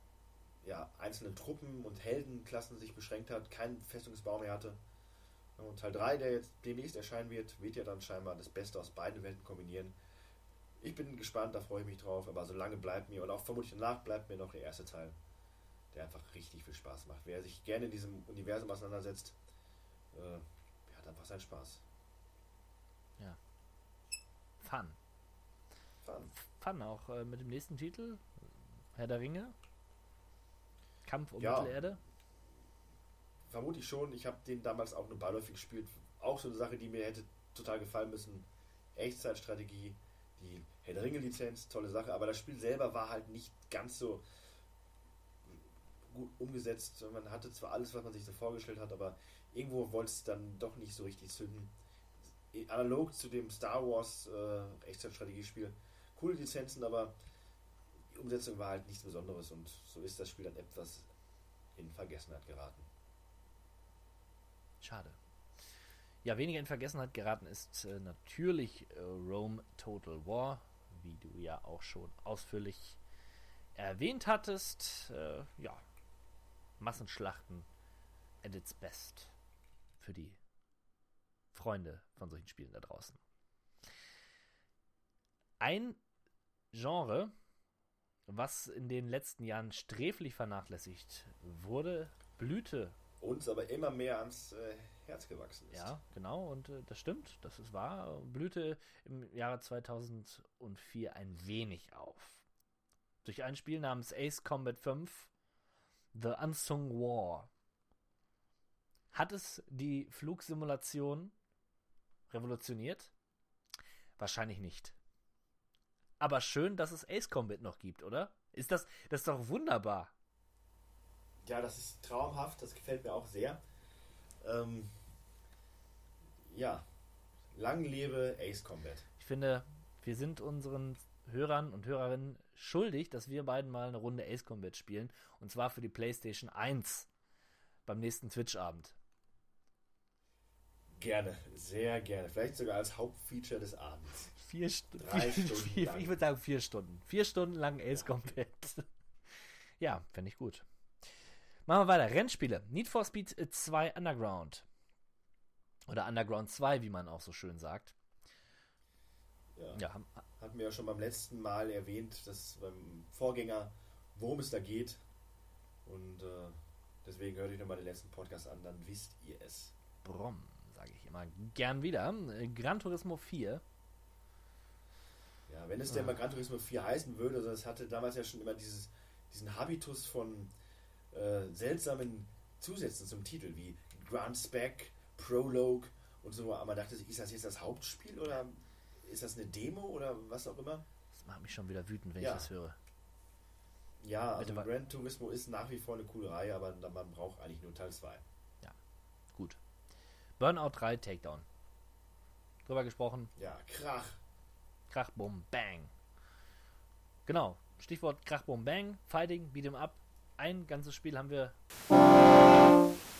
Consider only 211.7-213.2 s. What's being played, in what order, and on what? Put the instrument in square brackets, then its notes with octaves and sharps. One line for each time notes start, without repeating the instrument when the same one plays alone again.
[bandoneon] C3 G3 [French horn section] F3 D4